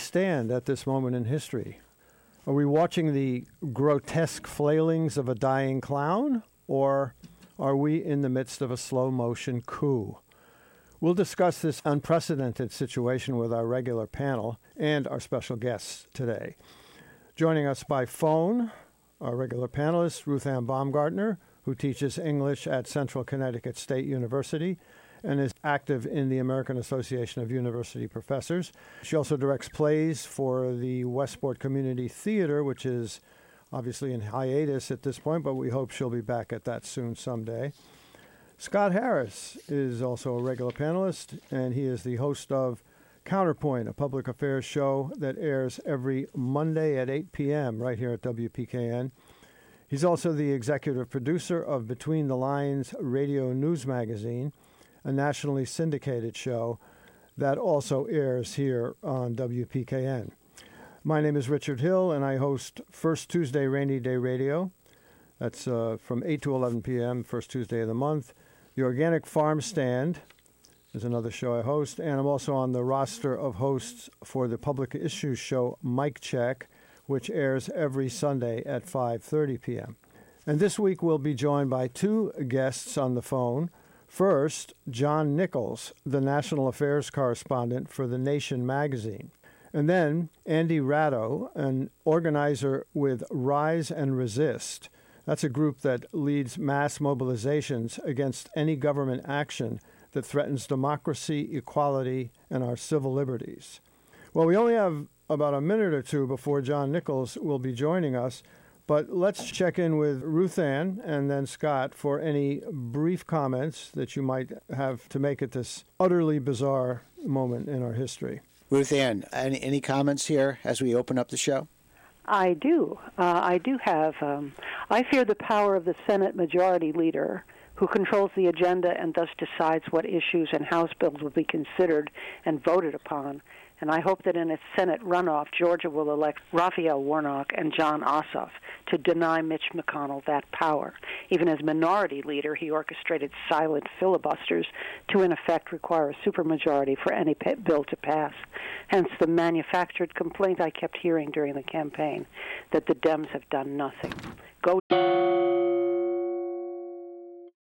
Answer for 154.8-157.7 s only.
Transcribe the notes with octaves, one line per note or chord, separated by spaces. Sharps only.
F4 C#5 F#5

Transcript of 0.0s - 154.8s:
stand at this moment in history? Are we watching the grotesque flailings of a dying clown, or are we in the midst of a slow motion coup? We'll discuss this unprecedented situation with our regular panel and our special guests today. Joining us by phone, our regular panelist, Ruth Ann Baumgartner, who teaches English at Central Connecticut State University and is active in the American Association of University Professors. She also directs plays for the Westport Community Theater, which is obviously in hiatus at this point, but we hope she'll be back at that soon someday. Scott Harris is also a regular panelist, and he is the host of Counterpoint, a public affairs show that airs every Monday at 8 p.m. right here at WPKN. He's also the executive producer of Between the Lines Radio News Magazine, a nationally syndicated show that also airs here on WPKN. My name is Richard Hill, and I host First Tuesday Rainy Day Radio. That's uh, from 8 to 11 p.m., first Tuesday of the month. The Organic Farm Stand is another show I host, and I'm also on the roster of hosts for the public issues show Mike Check, which airs every Sunday at 5:30 p.m. And this week we'll be joined by two guests on the phone. First, John Nichols, the national affairs correspondent for The Nation magazine. And then Andy Ratto, an organizer with Rise and Resist. That's a group that leads mass mobilizations against any government action that threatens democracy, equality, and our civil liberties. Well, we only have about a minute or two before John Nichols will be joining us, but let's check in with Ruth Ann and then Scott for any brief comments that you might have to make at this utterly bizarre moment in our history. Ruth Ann, any, any comments here as we open up the show? I do. Uh, I do have. Um, I fear the power of the Senate Majority Leader, who controls the agenda and thus decides what issues and House bills will be considered and voted upon. And I hope that in its Senate runoff, Georgia will elect Raphael Warnock and Jon Ossoff to deny Mitch McConnell that power. Even as minority leader, he orchestrated silent filibusters to, in effect, require a supermajority for any bill to pass. Hence the manufactured complaint I kept hearing during the campaign that the Dems have done nothing. Go,